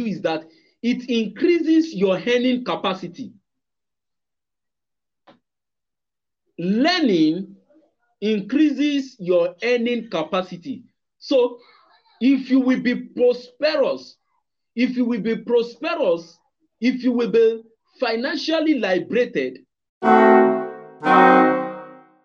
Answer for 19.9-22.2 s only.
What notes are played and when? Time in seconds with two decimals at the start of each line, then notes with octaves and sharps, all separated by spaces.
20.03 D#3 A3 C4 F#4
21.03 D#3 F#3 C4 D#4 F#4